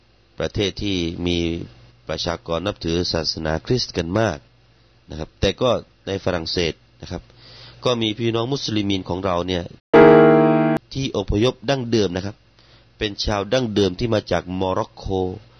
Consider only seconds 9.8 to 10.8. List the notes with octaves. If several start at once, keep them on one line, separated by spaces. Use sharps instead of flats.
D#3 A#3 E4 G#4